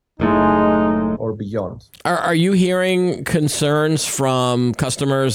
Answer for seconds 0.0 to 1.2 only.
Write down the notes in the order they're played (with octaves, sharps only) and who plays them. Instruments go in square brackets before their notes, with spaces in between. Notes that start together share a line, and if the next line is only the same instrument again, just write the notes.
[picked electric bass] F#1 A2 A3 [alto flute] G#3 [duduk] D#4